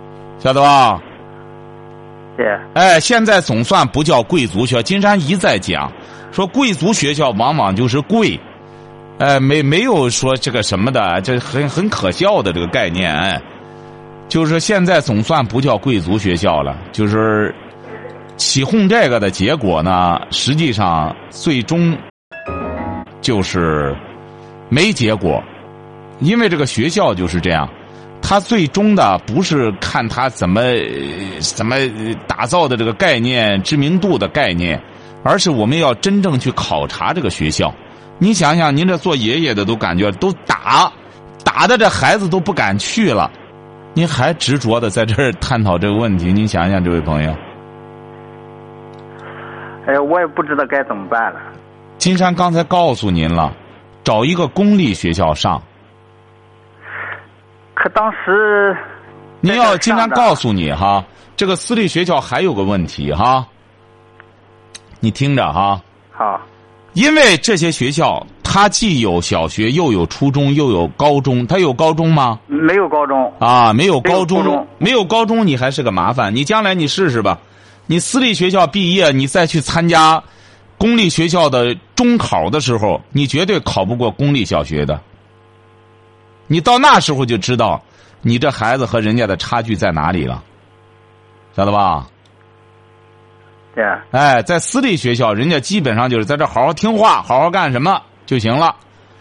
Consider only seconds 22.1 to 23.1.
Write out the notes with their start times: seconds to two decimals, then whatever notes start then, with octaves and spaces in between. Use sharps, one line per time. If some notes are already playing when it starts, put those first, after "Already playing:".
22.31 E5 G#6 E7
22.46 D#1 F2 C#4 G#4 D#6 D#7
22.60 D#2 F#3 A#3 C4 D#5
22.77 G1 F#2 D#4 E4 B6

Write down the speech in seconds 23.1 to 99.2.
就是没结果，因为这个学校就是这样。他最终的不是看他怎么呃怎么呃打造的这个概念、知名度的概念，而是我们要真正去考察这个学校。你想想，您这做爷爷的都感觉都打，打的这孩子都不敢去了，您还执着的在这儿探讨这个问题，您想想，这位朋友，哎，我也不知道该怎么办了。金山刚才告诉您了，找一个公立学校上。可当时您要在这儿上的金山告诉你哈，这个私立学校还有个问题哈，你听着哈。好，因为这些学校，它既有小学，又有初中，又有高中。它有高中吗？没有高中，啊，没有高中没有高中，你还是个麻烦。你将来你试试吧，你私立学校毕业，你再去参加公立学校的中考的时候，你绝对考不过公立小学的。你到那时候就知道，你这孩子和人家的差距在哪里了，晓得吧？对，哎，在私立学校，人家基本上就是在这好好听话，好好干什么就行了。